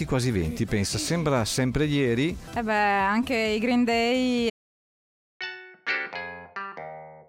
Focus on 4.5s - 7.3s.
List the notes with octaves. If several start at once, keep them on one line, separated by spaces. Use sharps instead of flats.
F#4 F#5 A5
A#3 D4 F#4 G4 A4 C5
F2 G#4
G3
D#2